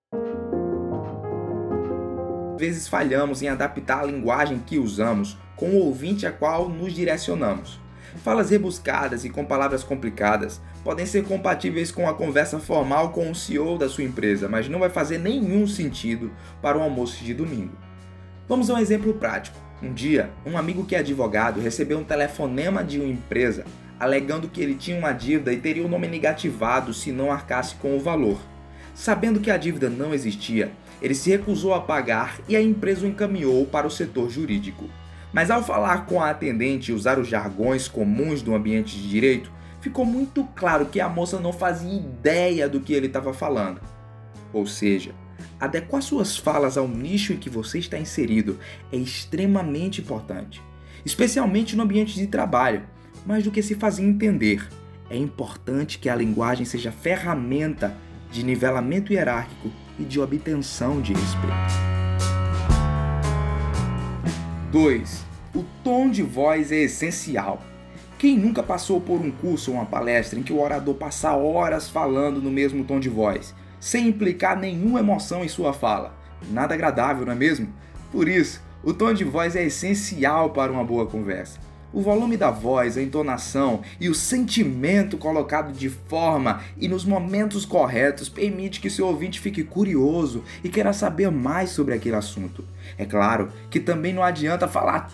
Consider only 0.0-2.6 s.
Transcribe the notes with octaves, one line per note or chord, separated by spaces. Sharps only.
G#3 A#3 A#4
F2
F2 F3 F4
F2 F3 F4
G#2 D#3 D#4
G#2
G#4
G#2 F3 F4
F4
G#3 G#4
F2 G#3 G#4
F3 C5
F2
C4 C5
F3